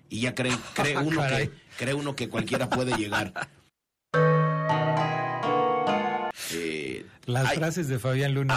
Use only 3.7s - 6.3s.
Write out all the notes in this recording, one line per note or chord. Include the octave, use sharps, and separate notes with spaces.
D#3 C#4 A4 B4 D#5 C#6 G6
B2 D#3 A5
E4 G#4 G5 C6
D#5
D3 A#3 B4 F#5 C#6
G#3 F4 A5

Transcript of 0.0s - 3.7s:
Y ya cree, cree uno Caray. que, cree uno que cualquiera puede llegar.